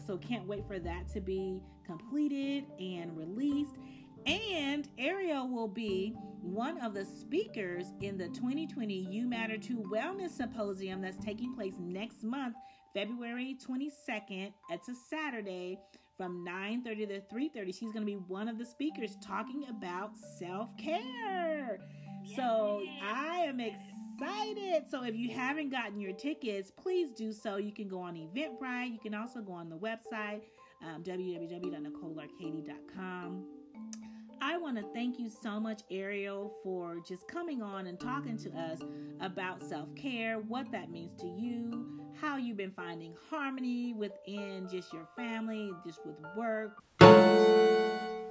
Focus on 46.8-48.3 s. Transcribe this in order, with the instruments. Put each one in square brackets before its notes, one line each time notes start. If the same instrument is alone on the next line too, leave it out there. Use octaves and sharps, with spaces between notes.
[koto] F#3 [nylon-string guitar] G#3 A4 [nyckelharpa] A3 F#5 [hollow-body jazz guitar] F4 A5